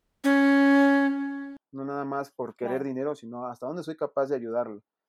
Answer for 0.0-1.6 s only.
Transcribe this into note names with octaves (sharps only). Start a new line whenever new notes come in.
C#4